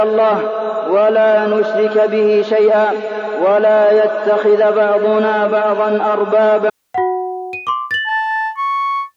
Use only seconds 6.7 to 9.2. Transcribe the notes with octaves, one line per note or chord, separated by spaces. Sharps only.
F#4 F#5
D#7
C6 D6
A6 F#7
A5
C#6